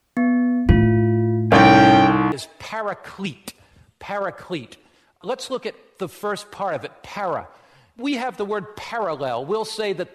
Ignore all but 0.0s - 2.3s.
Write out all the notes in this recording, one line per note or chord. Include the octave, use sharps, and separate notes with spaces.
B3
A2 F4
C2 C#4 D#4 E4 A4 G5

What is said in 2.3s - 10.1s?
is paraclete. Paraclete. Let's look at the first part of it, para. We have the word parallel. We'll say that